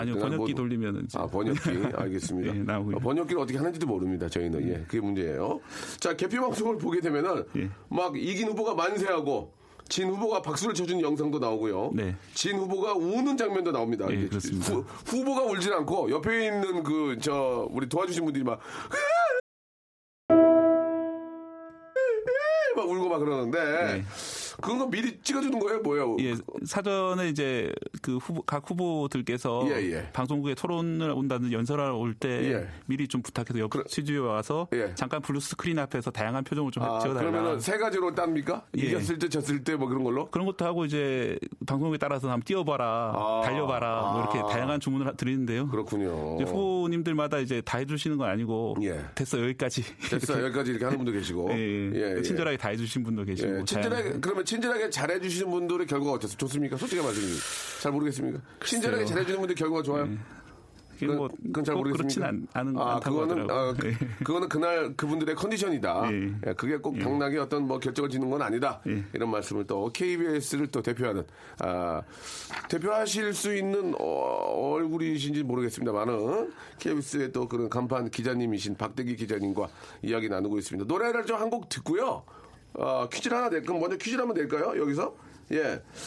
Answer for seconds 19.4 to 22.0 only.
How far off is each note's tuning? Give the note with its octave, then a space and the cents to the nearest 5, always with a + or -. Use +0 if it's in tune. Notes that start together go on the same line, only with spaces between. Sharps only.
E4 -15